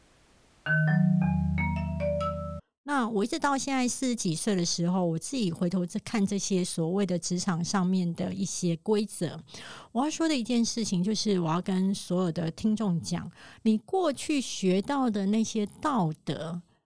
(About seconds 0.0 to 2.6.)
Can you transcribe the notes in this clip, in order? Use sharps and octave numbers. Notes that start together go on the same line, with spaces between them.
D#3
F#3
E2
A#3
E5
D5
E6